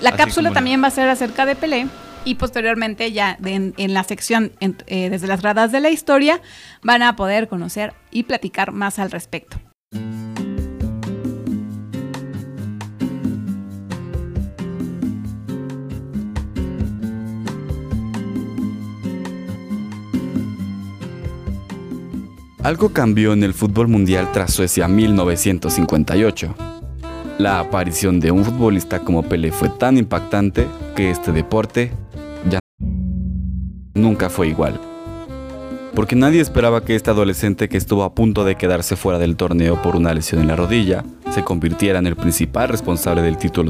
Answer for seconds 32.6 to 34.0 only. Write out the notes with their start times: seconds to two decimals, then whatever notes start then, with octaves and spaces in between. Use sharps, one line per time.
32.80 C2 F2 F#3 A3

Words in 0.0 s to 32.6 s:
la cápsula también va a ser acerca de Pelé y posteriormente ya en, la sección desde las gradas de la historia van a poder conocer y platicar más al respecto. Algo cambió en el fútbol mundial tras Suecia 1958. La aparición de un futbolista como Pelé fue tan impactante que este deporte ya